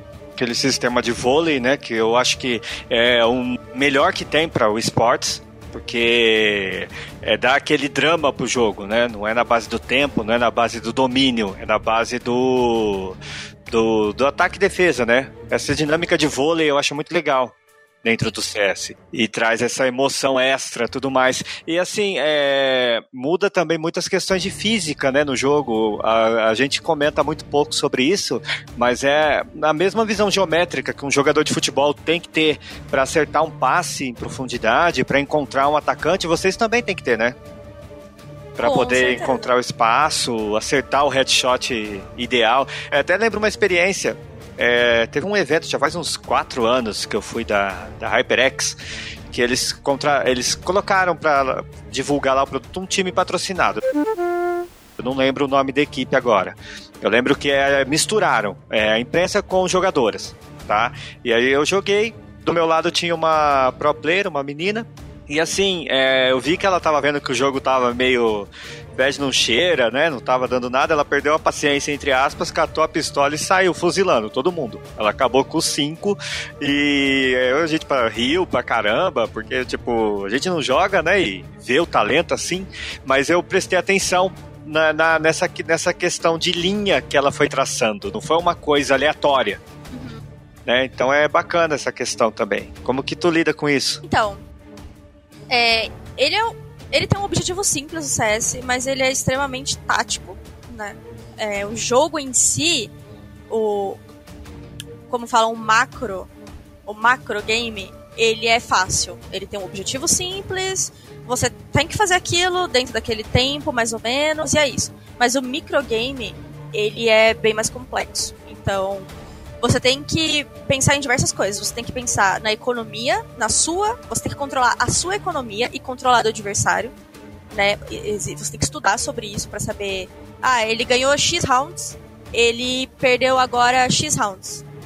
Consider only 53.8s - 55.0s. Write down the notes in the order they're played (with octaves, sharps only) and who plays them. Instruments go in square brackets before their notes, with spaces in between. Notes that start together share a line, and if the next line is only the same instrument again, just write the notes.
[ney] C5
D4
A4
F4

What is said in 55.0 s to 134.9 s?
Eu não lembro o nome da equipe agora. Eu lembro que é, misturaram é, a imprensa com os jogadores, tá? E aí eu joguei. Do meu lado tinha uma pro player, uma menina. E assim, é, eu vi que ela tava vendo que o jogo tava meio bad não cheira, né? Não tava dando nada. Ela perdeu a paciência, entre aspas, catou a pistola e saiu fuzilando todo mundo. Ela acabou com cinco e é, a gente pra, riu pra caramba, porque, tipo, a gente não joga, né? E vê o talento assim, mas eu prestei atenção na, na- nessa, nessa questão de linha que ela foi traçando. Não foi uma coisa aleatória. né? Então é bacana essa questão também. Como que tu lida com isso? Então, é, ele, é, ele tem um objetivo simples, o CS, mas ele é extremamente tático, né? É, o jogo em si, o como falam, o macro, o macro game, ele é fácil. Ele tem um objetivo simples, você tem que fazer aquilo dentro daquele tempo, mais ou menos, e é isso. Mas o microgame, ele é bem mais complexo. Então, você tem que pensar em diversas coisas. Você tem que pensar na economia, na sua, você tem que controlar a sua economia e controlar do adversário, né? Você tem que estudar sobre isso para saber, ah, ele ganhou X rounds, ele perdeu agora X rounds.